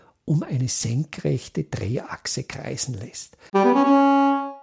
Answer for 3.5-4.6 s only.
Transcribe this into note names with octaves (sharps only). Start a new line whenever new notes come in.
G3
B3
C#4
C#4